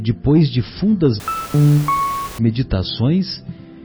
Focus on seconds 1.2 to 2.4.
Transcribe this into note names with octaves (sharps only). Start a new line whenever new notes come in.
E6
D3
C#6